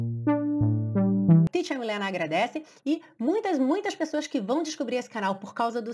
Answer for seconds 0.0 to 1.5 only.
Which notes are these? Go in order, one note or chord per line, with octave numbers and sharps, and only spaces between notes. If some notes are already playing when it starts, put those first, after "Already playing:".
Already playing: A#2
D4
A2
G3
E3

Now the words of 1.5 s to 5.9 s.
Teacher Milena agradece e muitas, muitas pessoas que vão descobrir esse canal por causa do